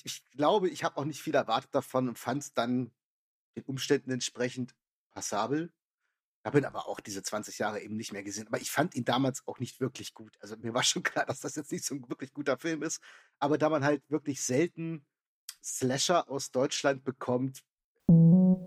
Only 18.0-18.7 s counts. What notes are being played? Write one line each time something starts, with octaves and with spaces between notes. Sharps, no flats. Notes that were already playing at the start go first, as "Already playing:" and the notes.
E3
F#3